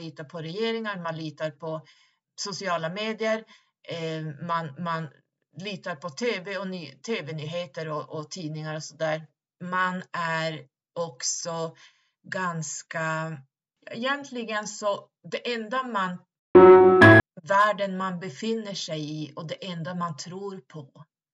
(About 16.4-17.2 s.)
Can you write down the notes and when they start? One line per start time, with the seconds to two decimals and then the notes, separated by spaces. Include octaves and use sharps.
16.55 F#3
17.01 A2 G#6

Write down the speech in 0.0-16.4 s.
litar på regeringar, man litar på sociala medier, eh, man, man litar på tv och ny, tv-nyheter och, och tidningar och sådär. Man är också ganska, egentligen så det enda man